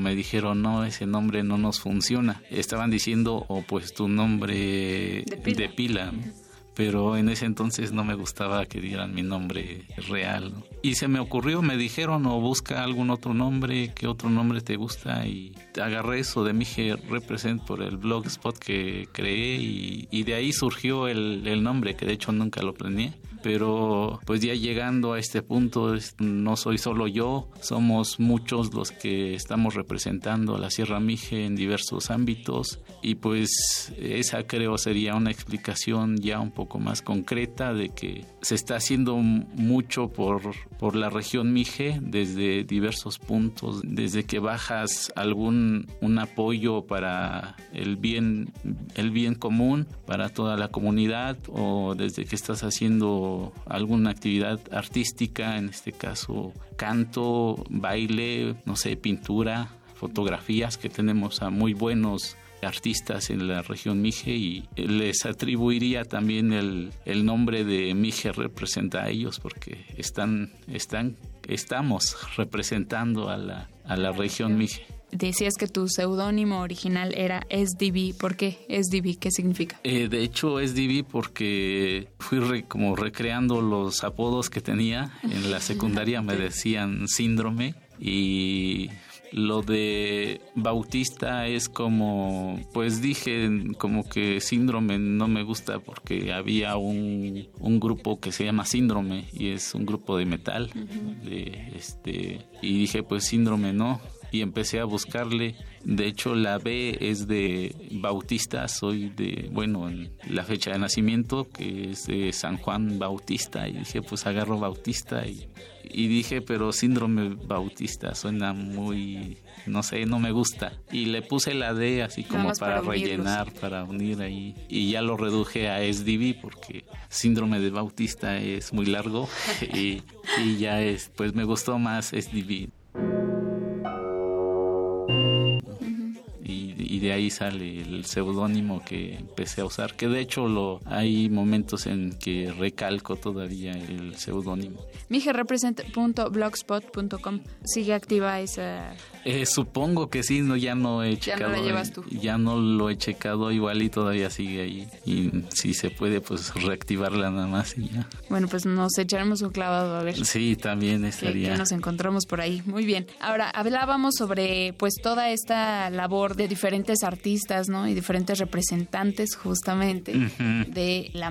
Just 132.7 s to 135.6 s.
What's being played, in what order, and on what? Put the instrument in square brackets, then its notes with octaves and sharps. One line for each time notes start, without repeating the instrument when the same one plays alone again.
[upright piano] B2 F3 G#3
[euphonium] F#2 [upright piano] F#5 D#6 E6
[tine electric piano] B2 [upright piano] D#3 F#3 C4 [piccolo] F7